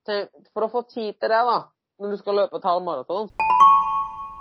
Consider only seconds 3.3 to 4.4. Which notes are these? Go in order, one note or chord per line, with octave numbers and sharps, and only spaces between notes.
A5
B5
C#6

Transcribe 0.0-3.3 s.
til, for å få tid til det, da, når du skal løpe et halvmaraton